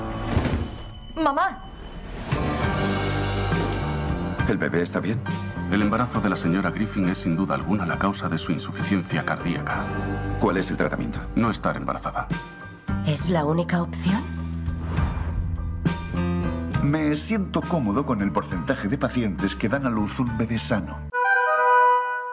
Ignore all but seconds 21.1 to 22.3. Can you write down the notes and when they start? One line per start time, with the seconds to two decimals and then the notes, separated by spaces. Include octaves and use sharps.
21.13 B4
21.24 G5
21.35 B4
21.46 D#5
21.57 B4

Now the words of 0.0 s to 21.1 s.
¡Mamá! ¿El bebé está bien? El embarazo de la señora Griffin es sin duda alguna la causa de su insuficiencia cardíaca. ¿Cuál es el tratamiento? No estar embarazada. ¿Es la única opción? Me siento cómodo con el porcentaje de pacientes que dan a luz un bebé sano.